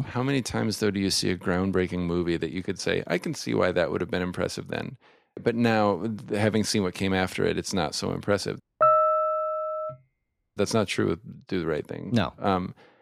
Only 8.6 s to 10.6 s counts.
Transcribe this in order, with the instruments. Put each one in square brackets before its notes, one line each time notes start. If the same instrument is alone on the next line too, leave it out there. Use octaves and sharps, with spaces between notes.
[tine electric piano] D#5 E6